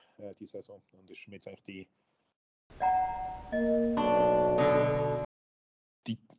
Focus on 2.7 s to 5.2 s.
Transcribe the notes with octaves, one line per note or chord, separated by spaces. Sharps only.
D5 F#5 A#5
A#3 D#5
B1 D4 C6 C#6
B2 D3 A4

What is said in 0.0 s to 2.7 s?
äh, diese Saison und das ist jetzt eigentlich die,